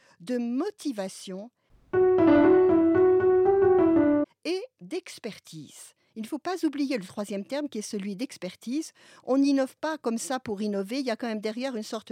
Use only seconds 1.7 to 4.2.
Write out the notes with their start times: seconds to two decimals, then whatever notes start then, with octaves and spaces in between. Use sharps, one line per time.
1.93 F#4
2.18 E4
2.27 D4
2.35 E4
2.44 F#4
2.69 E4
2.95 F#4
3.20 F#4
3.45 G4
3.62 F#4
3.79 E4
3.96 D4